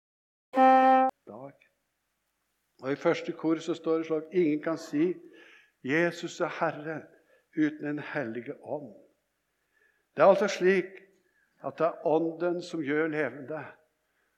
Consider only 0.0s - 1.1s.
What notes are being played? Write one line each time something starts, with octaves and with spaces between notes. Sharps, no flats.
C4